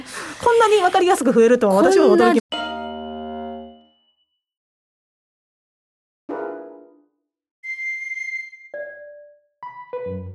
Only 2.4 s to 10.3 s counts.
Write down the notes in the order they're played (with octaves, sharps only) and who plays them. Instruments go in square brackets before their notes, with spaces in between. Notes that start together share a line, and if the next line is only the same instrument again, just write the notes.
[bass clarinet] D#2 [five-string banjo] D#4 F5 [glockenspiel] F#7
[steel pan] D4 E4 F4 G#4 A#4 B4
[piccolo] C7
[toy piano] D5
[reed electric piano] B5
B4
F#2